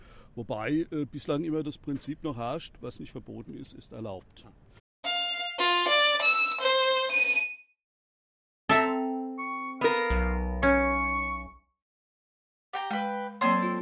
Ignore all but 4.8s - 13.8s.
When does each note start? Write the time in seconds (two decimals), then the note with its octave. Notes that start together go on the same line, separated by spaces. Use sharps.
5.05 F5
5.59 F4
5.89 D5
6.23 E6
6.61 C5
7.12 D#7
8.69 C4 A4 E5 A#5
9.39 C#6
9.81 B3 A#4 F5
10.10 B1
10.63 C#4 C#6
12.73 G4 G5 A#5
12.91 G#3 B4 G5
13.41 F#3 A#3 C4 A4 C#5 C6
13.62 F4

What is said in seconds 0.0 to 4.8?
Wobei äh, bislang immer das Prinzip noch herrscht, was nicht verboten ist, ist erlaubt.